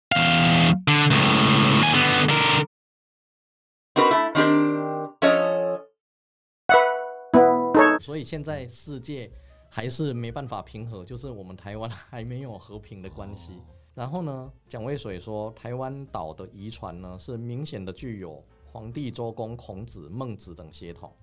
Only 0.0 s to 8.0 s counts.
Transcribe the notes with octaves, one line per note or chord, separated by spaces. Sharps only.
E2 F5
D3
C#2 A2
D#2 G#5
D3 B3
D3 A#4
C4 D#4 F#4 A#4 B4
A3 E4
D#3 C4 D4 G4 A#4
F3 C#4 A4 C#5 D#5
B4 E5 F#5
B3 E4
D#4 A4 C#5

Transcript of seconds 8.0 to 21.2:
所以现在世界还是没办法平和，就是我们台湾还没有和平的关系。然后呢，蒋渭水说，台湾岛的遗传呢是明显的具有皇帝、周公、孔子、孟子等血统。